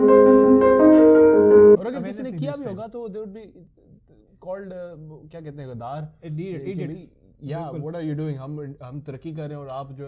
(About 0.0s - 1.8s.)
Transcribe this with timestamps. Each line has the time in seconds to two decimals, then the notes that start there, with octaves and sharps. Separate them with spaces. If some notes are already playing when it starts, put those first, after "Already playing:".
Already playing: G#3 C4
0.08 C5
0.26 C4
0.43 C4
0.61 C5
0.79 D#4
0.97 A#4
1.15 A#4
1.33 G#3
1.51 G#3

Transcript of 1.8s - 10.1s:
और अगर किसी ने किया भी होगा तो दे वुड बी कॉल्ड क्या कहते हैं गद्दार? कि या व्हाट आर यू डूइंग हम हम तरक्की कर रहे हैं और आप जो